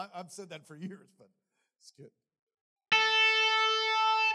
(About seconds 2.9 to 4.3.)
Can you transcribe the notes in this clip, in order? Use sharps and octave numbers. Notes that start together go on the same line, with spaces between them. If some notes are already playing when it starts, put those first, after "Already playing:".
A4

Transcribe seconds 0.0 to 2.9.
I, have said that for years, but it's good.